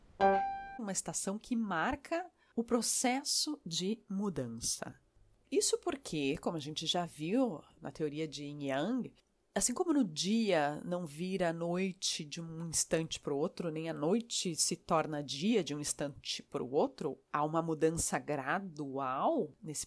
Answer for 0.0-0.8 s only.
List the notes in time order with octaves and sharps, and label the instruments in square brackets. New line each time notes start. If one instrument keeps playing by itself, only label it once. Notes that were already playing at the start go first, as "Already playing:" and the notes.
[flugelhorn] G3 [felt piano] G5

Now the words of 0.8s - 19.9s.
uma estação que marca o processo de mudança. Isso porque, como a gente já viu na teoria de Yin Yang, assim como no dia não vira noite de um instante para o outro, nem a noite se torna dia de um instante para o outro, há uma mudança gradual nesse